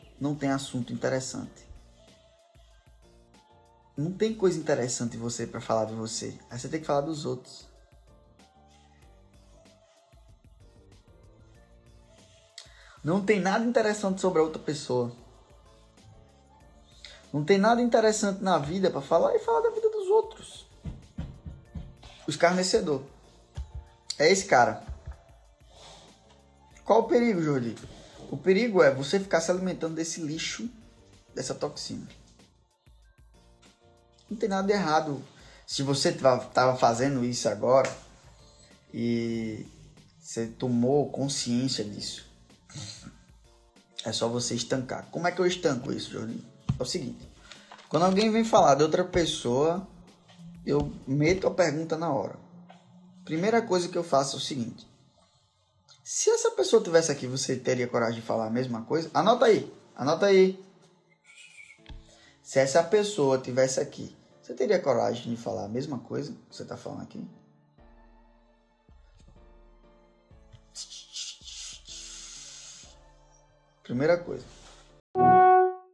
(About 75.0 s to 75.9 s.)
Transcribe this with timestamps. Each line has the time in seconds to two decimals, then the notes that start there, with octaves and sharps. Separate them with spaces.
75.15 E2 B2 F#3 F#4